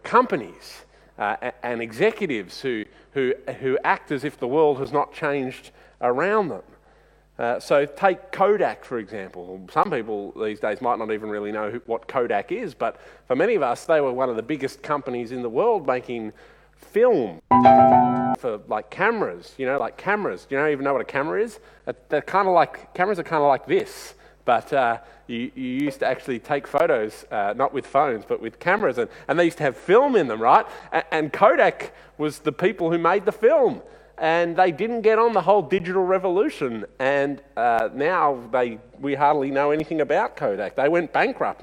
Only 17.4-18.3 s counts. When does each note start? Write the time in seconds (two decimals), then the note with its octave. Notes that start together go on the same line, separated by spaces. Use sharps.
17.51 B2 G5 B5
17.65 E5 G5
17.78 E5 G5
17.92 F#5 A5